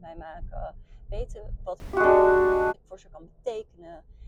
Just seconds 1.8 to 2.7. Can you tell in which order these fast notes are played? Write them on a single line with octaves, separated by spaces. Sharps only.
G4 F#4 G#3 D4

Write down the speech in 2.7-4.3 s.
ik voor ze kan betekenen.